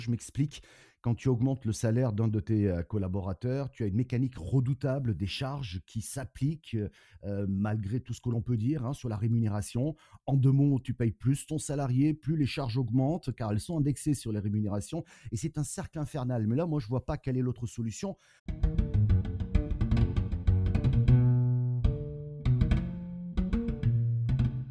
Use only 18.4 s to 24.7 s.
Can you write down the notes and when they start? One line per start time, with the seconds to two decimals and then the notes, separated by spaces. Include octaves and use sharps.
18.48 D#3
18.63 D#3
18.78 D3
18.94 G#2
19.09 F#2
19.25 F2
19.40 F#2
19.55 D3
19.71 D3
19.81 A#2
19.91 A#2
19.97 F#2
20.01 F2
20.16 F#2
20.32 F2
20.47 F#2
20.66 D#3
20.75 D3
20.84 B2
20.93 A#2
21.08 B2
21.84 D3
22.45 B2
22.61 D#3
22.71 D#3
22.77 F3
23.37 F#3
23.53 A#3
23.68 D3
23.83 A#2
24.29 B2
24.39 B2
24.44 D3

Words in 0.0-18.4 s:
Je m'explique. Quand tu augmentes le salaire d'un de tes euh, collaborateurs, tu as une mécanique redoutable des charges qui s'appliquent euh, malgré tout ce que l'on peut dire hein, sur la rémunération. En deux mots, tu payes plus ton salarié, plus les charges augmentent car elles sont indexées sur les rémunérations et c'est un cercle infernal. Mais là, moi, je vois pas quelle est l'autre solution.